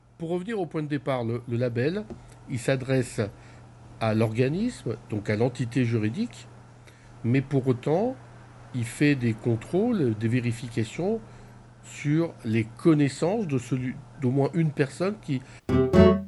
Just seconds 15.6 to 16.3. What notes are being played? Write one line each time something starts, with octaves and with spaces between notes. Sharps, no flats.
C3
F#3 A3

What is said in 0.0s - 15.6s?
Pour, revenir au point de départ, le, le label, il s'adresse à l'organisme, donc à l'entité juridique, mais pour autant, il fait des contrôles, des vérifications sur les connaissances de celui d'au moins une personne qui